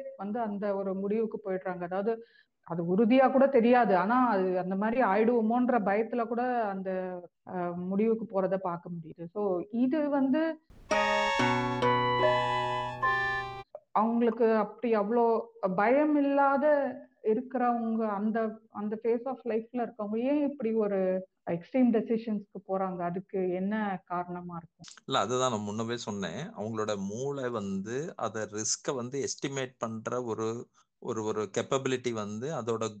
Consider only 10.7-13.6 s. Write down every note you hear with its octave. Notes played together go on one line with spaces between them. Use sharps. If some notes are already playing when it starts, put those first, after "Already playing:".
G#3 C#5 D#5 A5 A#5
B2 C#4
B2 B4 B5
F#4 D#5 G#5 A5
G4 C6 A6